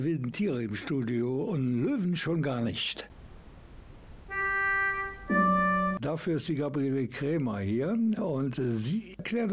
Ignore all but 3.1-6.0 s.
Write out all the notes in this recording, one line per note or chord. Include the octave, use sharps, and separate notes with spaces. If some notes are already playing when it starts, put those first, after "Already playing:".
G4
F#3 D5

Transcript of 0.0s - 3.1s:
wilden Tiere im Studio und Löwen schon gar nicht.